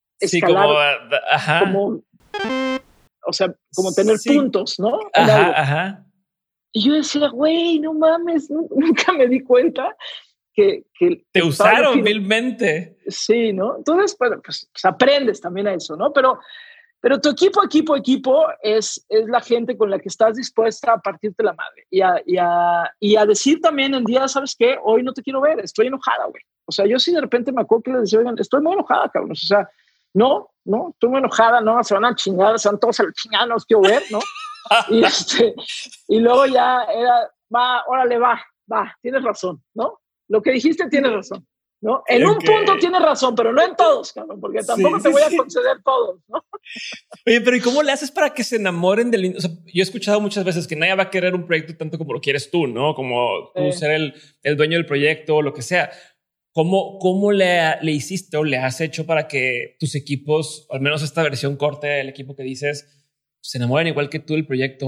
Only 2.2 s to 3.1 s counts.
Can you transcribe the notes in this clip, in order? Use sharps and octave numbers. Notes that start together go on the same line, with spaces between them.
G#4
G4
A3
C4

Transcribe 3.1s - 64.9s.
o sea, como tener puntos, ¿no? Ajá, ajá. Y yo decía, güey, no mames, nunca me di cuenta que... que Te usaron vilmente. Sí, ¿no? Entonces, pues, pues, aprendes también a eso, ¿no? Pero, pero tu equipo, equipo, equipo es, es la gente con la que estás dispuesta a partirte la madre y a, y a, y a decir también en día, ¿sabes qué? Hoy no te quiero ver, estoy enojada, güey. O sea, yo sí de repente me acuerdo que les decía, oigan, estoy muy enojada, cabrón. O sea, no, no, estoy muy enojada, no, se van a chingar, se van todos a la chingada, no los quiero ver, ¿no? y, este, y luego ya era, va, órale, va, va, tienes razón, ¿no? Lo que dijiste tienes razón, ¿no? En un punto tienes razón, pero no en todos, cabrón, porque tampoco te voy a conceder todos, ¿no? Oye, pero ¿y cómo le haces para que se enamoren del... O sea, yo he escuchado muchas veces que nadie va a querer un proyecto tanto como lo quieres tú, ¿no? Como tú ser el, el dueño del proyecto o lo que sea ¿Cómo, cómo le, le, hiciste o le has hecho para que tus equipos, al menos esta versión corte del equipo que dices, se enamoren igual que tú del proyecto?